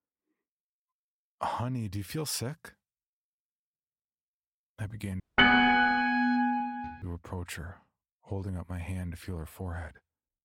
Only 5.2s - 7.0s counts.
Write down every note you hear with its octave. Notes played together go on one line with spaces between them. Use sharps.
B3 G#5 F#6 C#7 F#7